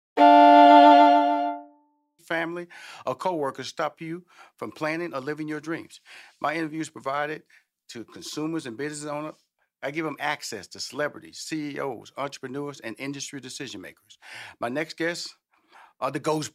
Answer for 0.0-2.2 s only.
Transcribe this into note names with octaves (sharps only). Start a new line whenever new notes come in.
D4 F5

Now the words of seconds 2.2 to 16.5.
family, or coworkers stop you from planning or living your dreams. My interviews provided to consumers and business owners I give them access to celebrities, CEOs, entrepreneurs, and industry decision makers. My next guests are the Ghost